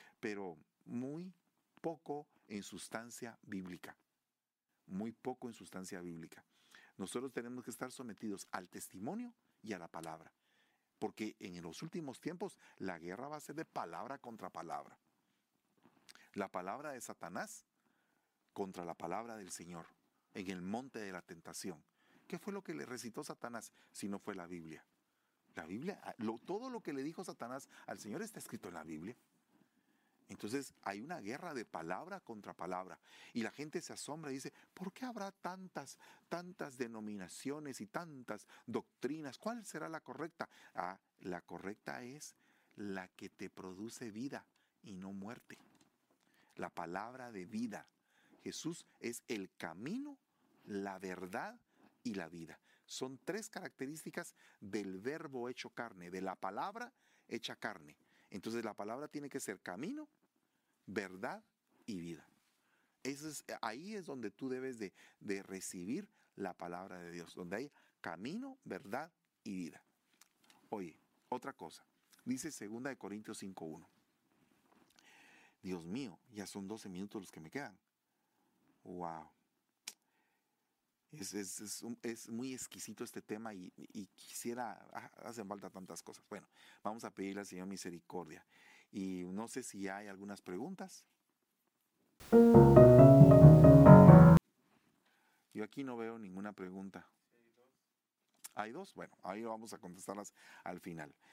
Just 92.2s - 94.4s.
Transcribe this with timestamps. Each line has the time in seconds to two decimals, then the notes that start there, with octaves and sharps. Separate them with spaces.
92.32 A#3 A#4
92.54 C#2 A#4
92.76 B2 D#5
92.98 C#3 E5
93.20 E1
93.31 D#5
93.41 D#2
93.64 C#3 D#5
93.86 F#1 D#5
94.08 E2 C#5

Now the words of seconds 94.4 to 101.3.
Yo aquí no veo ninguna pregunta. ¿Hay dos? Bueno, ahí vamos a contestarlas al final.